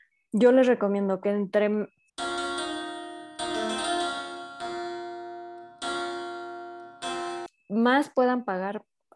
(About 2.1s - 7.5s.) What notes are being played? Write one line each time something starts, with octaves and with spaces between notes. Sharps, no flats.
A#2 C#4
C#4
D#4
A#2 D#4
A3
C4
D#4
F4
C#4
A#2
A#2 C#4
A#2 C4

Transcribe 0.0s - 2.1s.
Yo les recomiendo que entre